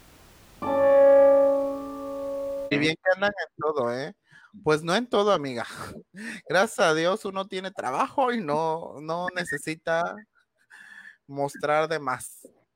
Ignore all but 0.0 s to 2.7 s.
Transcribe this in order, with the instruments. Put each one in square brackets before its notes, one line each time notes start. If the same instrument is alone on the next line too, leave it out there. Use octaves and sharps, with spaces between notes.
[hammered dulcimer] C#4 A4 D5